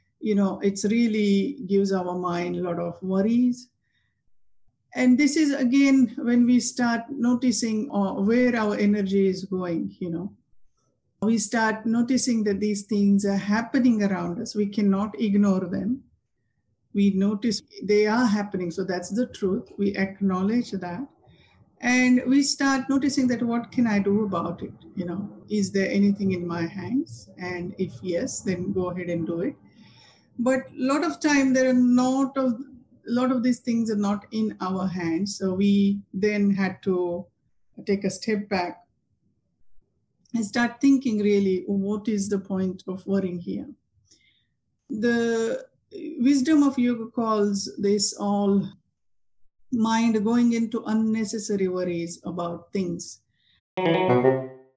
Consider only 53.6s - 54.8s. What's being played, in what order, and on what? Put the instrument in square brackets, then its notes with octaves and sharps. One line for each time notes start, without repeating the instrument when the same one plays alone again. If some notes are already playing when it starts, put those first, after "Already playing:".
[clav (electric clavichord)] F#3
E3
F#3
[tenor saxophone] B2
C3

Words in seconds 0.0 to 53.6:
you know it's really gives our mind a lot of worries and this is again when we start noticing uh, where our energy is going you know we start noticing that these things are happening around us. We cannot ignore them. We notice they are happening so that's the truth. We acknowledge that. And we start noticing that what can i do about it you know? Is there anything in my hands? And if yes then go ahead and do it. But a lot of time there are not of a lot of these things are not in our hands. So we then had to take a step back and start thinking really what is the point of worrying here? The wisdom of yoga calls this all mind going into unnecessary worries about things.